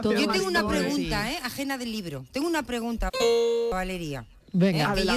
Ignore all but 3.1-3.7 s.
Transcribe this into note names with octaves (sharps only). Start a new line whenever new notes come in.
C5
A#3 C#5